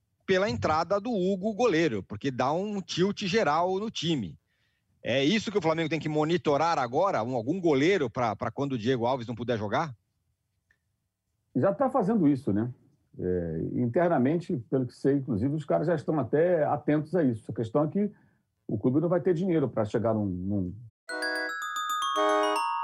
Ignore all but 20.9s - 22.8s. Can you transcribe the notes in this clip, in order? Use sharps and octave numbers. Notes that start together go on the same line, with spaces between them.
D#4 F#4 B4 E5 F#6
G#6
G#6
E6
D#6
D#6
D#6
C#6
D#4 G#4 D#5 F#5 C#6
C#6
B5
A#5